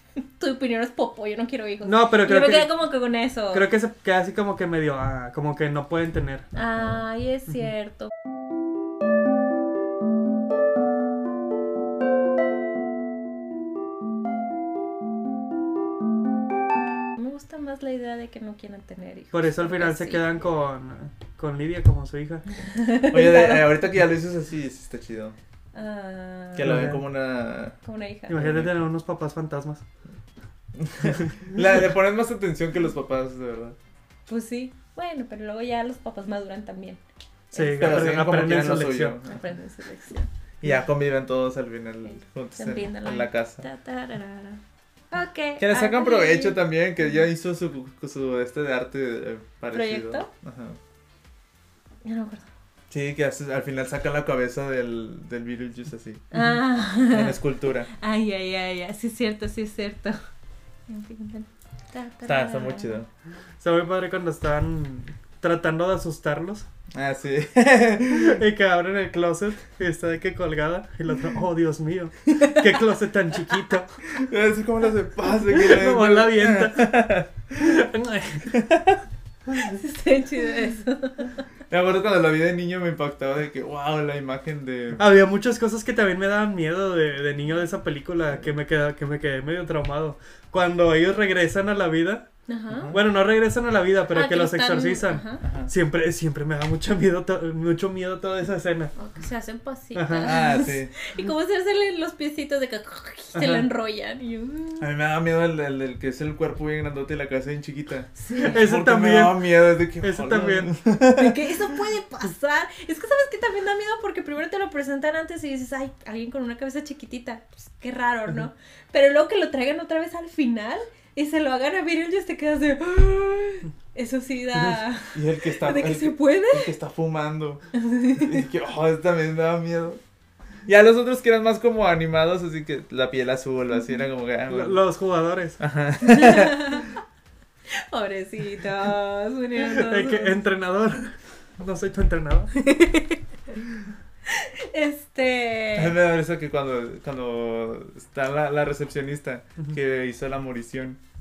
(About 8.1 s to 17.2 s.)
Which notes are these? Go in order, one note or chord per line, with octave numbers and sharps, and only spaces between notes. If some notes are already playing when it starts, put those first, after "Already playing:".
Already playing: E5
C4
E4
G4
A3 D5
C4
E4
G4
A3
C4
A4 D5
B3
B3
F4
A4
B3
B3 C5
F4
E5
A4
B3
B3
F4
E4
G4
A3
C4 F5
E4
G4
A3
C4
E4
G4
A3
C4
G4 G5
A5
B3
A5
B3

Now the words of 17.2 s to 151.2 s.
Me gusta más la idea de que no quieran tener hijos. Por eso al final se Sí. quedan con, con Lidia como su hija. Oye, de- eh, ahorita que ya lo dices así, sí está chido. Ah, Que la ven como una... como una hija. Imagínate tener unos papás fantasmas. La, le pones más atención que los papás, de verdad. Pues sí. Bueno, pero luego ya los papás maduran también. Sí, Este, Pero aprenden, aprenden su suyo. lección. Aprenden su lección. Y ya conviven todos al final juntos en, en la casa. Ta. Que le sacan provecho también, que ya hizo su, su este de arte eh, parecido. ¿Proyecto? Ajá. Ya no me acuerdo. Sí, que hace- al final saca la cabeza del, del Beetlejuice así, en Ah. escultura. Ay, ay, ay, ay. Sí es cierto, sí es cierto. Está, está muy chido. Está muy padre cuando están tratando de asustarlos. Ah, sí. Y que abren el closet y está de que colgada. Y el otro, oh Dios mío, qué closet tan chiquito. Así como lo se pasa. Que Como la avienta. Sí está chido eso. Me acuerdo cuando la vi de niño me impactaba de que, wow, la imagen de... Había muchas cosas que también me daban miedo de, de niño de esa película que me, queda, que me quedé medio traumado. Cuando ellos regresan a la vida. Ajá. Bueno, no regresan a la vida, pero Ah, que los están- exorcizan. ajá. Ajá. Siempre, siempre me da mucho miedo, to- mucho miedo toda esa escena. O que se hacen pasitas. Ah, sí. Y cómo se hacen los piecitos de que se la Ajá. enrollan. Y mm. A mí me da miedo el, el, el que es el cuerpo bien grandote y la cabeza bien chiquita. Sí. Porque también. Me daba miedo, es de que... Ese hola. también. De que eso puede pasar. Es que sabes que también da miedo porque primero te lo presentan antes y dices, ay, alguien con una cabeza chiquitita. Pues qué raro, ¿no? Pero luego que lo traigan otra vez al final y se lo hagan a Beetlejuice te quedas de. Eso sí da. Y el que está... ¿De que el se puede? El que está fumando. Y que, oh, también me daba miedo. Ya los otros que eran más como animados, así que la piel azul, así era como que... ah. Los jugadores. Ajá. Pobrecitos. que, entrenador. No soy tu entrenador. Este. me da risa que cuando, cuando está la, la recepcionista que hizo la morición,